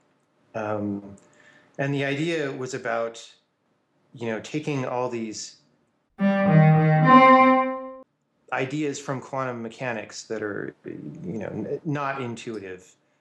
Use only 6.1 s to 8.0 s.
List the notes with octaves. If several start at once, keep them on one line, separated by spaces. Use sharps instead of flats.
G3
D#3
D#3
C4